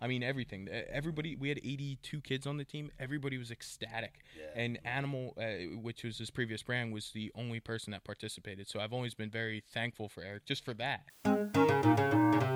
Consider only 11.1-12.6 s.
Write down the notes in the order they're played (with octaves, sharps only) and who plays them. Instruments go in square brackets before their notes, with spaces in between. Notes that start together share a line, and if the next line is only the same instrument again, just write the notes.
[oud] G#3 [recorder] C4
[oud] D#3 [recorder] C#4
[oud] C#3
[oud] A#2 [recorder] D#4
[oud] C#3
[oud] A#2 [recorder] D#4
[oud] C#3
C3